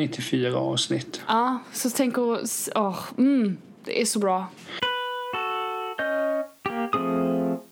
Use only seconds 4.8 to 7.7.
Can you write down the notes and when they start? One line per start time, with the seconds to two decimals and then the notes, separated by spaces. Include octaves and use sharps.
4.83 B4
5.33 F#4 A4
5.99 C#4 D#5 G6
6.66 A#3 G4
6.93 F3 A3 C4 G#4 D#6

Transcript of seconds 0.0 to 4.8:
94 avsnitt. Ja, så tänk att... Åh, mm, det är så bra.